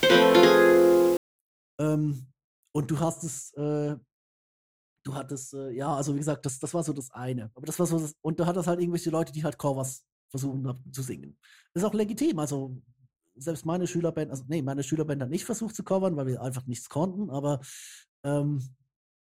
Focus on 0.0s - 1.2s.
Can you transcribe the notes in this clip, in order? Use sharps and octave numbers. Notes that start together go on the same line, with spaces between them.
C5
F3 A3 C4 B4
F4
G#4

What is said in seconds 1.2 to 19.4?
Ähm, und du hast es, äh, du hattest, äh, ja, also wie gesagt, das, das war so das eine. Aber das war so, das, und du hattest halt irgendwelche Leute, die halt Covers versuchen zu singen. Das ist auch legitim, also selbst meine Schülerband, also nee, meine Schülerband hat nicht versucht zu covern, weil wir einfach nichts konnten, aber ähm,